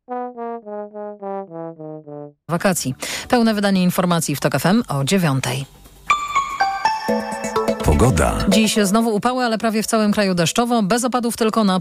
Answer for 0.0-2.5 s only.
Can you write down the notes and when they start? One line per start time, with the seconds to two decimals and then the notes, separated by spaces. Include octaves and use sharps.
0.09 B3
0.36 A#3
0.64 G#3
0.93 G#3
1.21 G3
1.49 E3
1.77 D#3
2.05 D3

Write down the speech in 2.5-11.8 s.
wakacji. Pełne wydanie informacji w TOK FM o dziewiątej. Pogoda. Dziś znowu upały, ale prawie w całym kraju deszczowo, bez opadów tylko na